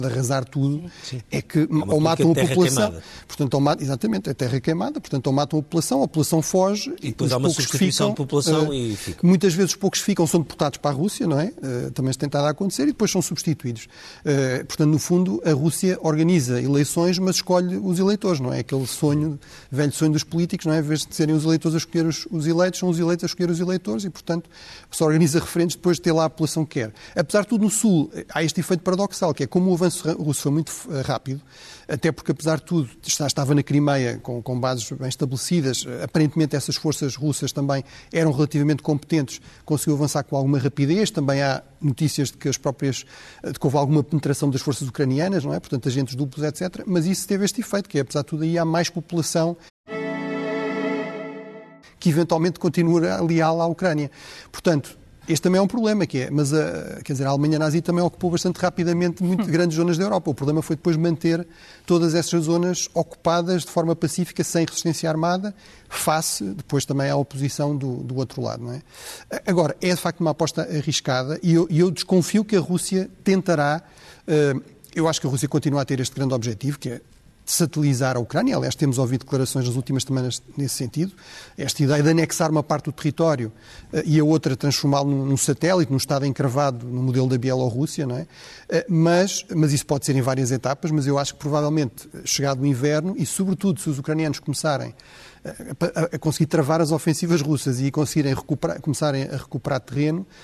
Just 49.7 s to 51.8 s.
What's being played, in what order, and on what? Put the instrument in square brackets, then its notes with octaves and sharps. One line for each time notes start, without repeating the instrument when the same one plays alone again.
[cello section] E3 G3 B3 C#4 A4 E5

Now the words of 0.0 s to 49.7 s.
De arrasar tudo, Sim. é que é ou matam a população. Queimada. Portanto, ou matam, exatamente, é terra queimada, portanto, ou matam a população, a população foge. E depois há uma substituição ficam, população uh, e ficam. Muitas vezes os poucos ficam, são deportados para a Rússia, não é? Uh, também se tem estado a acontecer, e depois são substituídos. Uh, portanto, no fundo, a Rússia organiza eleições, mas escolhe os eleitores, não é? Aquele sonho, velho sonho dos políticos, não é? Em vez de serem os eleitores a escolher os, os eleitos, são os eleitos a escolher os eleitores e, portanto, se organiza referentes depois de ter lá a população que quer. Apesar de tudo, no Sul há este efeito paradoxal, que é como o avanço russo foi muito eh, rápido, até porque, apesar de tudo, estava na Crimeia com, com bases bem estabelecidas, eh, aparentemente essas forças russas também eram relativamente competentes, conseguiu avançar com alguma rapidez, também há notícias de que as próprias, eh, de que houve alguma penetração das forças ucranianas, não é? Portanto, agentes duplos, etc. Mas isso teve este efeito, que é, apesar de tudo, aí há mais população